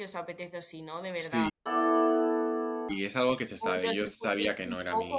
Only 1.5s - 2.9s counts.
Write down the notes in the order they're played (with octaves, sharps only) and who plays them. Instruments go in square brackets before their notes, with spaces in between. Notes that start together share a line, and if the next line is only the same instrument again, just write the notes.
[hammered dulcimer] B3 E4 A4 D5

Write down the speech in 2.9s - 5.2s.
Sí, es algo que se sabe. Yo sabía que no era mi...